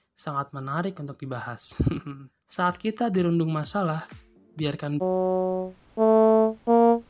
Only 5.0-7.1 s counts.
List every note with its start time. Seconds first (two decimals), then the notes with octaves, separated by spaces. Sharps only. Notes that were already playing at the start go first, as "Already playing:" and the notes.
Already playing: F#3
5.98 A3
6.68 A#3